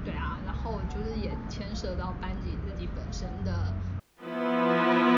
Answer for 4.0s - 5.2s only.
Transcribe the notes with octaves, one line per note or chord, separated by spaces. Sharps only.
F3 B3 E4 B4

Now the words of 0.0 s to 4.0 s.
对啊，然后就是也牵涉到班级自己本身的